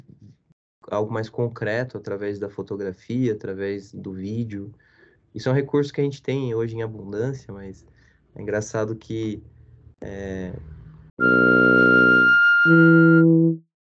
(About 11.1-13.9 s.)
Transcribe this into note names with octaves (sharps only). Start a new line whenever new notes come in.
B1 F6
E3